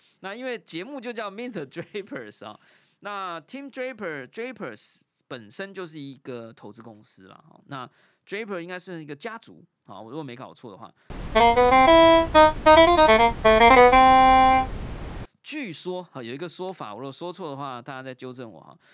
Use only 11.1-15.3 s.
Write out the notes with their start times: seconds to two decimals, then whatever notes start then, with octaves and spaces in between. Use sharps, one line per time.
11.35 A3
11.40 A#3
11.56 B3
11.71 C4
11.87 E4
12.35 D#4
12.66 D#4
12.76 E4
12.87 F4
12.97 D#4
13.08 A3
13.19 A#3
13.45 A3
13.60 A#3
13.70 C4
13.76 B3
13.92 C4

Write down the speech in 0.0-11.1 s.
那因为节目就叫 Mint Drapers 啊。那 Team Draper Drapers 本身就是一个投资公司啦哈。那 Draper 应该是一个家族啊，我如果没搞错的话，